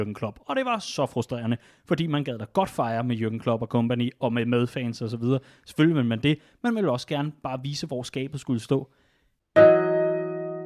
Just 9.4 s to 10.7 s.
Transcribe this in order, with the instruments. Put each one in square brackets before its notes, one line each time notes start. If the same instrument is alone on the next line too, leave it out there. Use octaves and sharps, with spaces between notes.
[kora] E3 F#3 [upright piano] D#5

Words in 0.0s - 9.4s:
Jürgen Klopp. Og det var så frustrerende, fordi man gad da godt fejre med Jürgen Klopp og company, og med medfans og så videre. Selvfølgelig vil man det, men man vil også gerne bare vise, hvor skabet skulle stå.